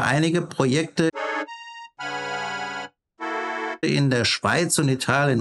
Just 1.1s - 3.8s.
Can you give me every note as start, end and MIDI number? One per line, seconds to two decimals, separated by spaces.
1.15 1.42 62
1.15 1.42 63
1.15 1.42 68
1.15 1.42 69
1.15 1.42 73
1.48 1.86 82
2.00 2.85 43
2.00 2.85 49
2.00 2.85 78
2.00 2.85 80
2.00 2.85 83
2.00 2.85 89
3.20 3.73 58
3.20 3.73 64
3.20 3.73 66
3.20 3.73 69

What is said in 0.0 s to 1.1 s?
einige Projekte